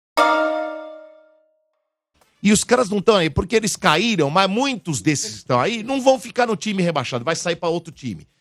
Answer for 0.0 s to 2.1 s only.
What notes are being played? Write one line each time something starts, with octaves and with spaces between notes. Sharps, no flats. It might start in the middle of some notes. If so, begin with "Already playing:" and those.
D#4 D5 F5